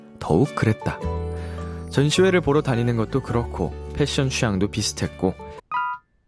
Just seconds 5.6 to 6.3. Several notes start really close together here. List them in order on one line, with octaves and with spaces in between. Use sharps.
D#6 B5 F6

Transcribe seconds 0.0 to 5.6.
더욱 그랬다. 전시회를 보러 다니는 것도 그렇고 패션 취향도 비슷했고